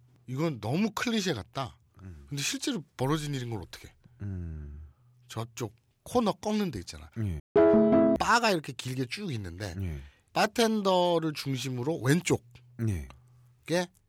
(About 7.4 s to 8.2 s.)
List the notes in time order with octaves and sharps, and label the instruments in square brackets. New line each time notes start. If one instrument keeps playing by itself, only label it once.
[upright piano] E4 [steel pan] G#4
[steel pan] A3
[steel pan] C4 [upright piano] E4